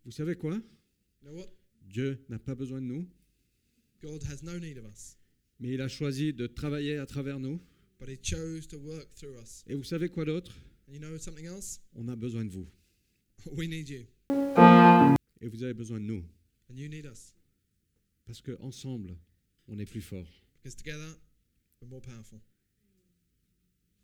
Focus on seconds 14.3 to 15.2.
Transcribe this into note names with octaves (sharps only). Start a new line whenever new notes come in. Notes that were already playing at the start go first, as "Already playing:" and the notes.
Already playing: C#4
F3 A#3
C#3